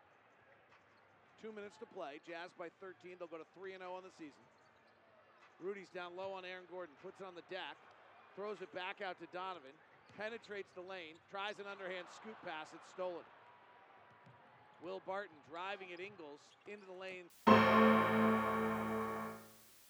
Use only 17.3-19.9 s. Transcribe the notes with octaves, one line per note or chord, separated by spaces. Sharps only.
A1 D2 A2 A3 C5 C6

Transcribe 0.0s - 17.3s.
Two minutes to play. Jazz by 13. They'll go to 3 0 on the season. Rudy's down low on Aaron Gordon. Puts it on the deck. Throws it back out to Donovan. Penetrates the lane. Tries an underhand scoop pass. It's stolen. Will Barton driving at Ingles into the lane,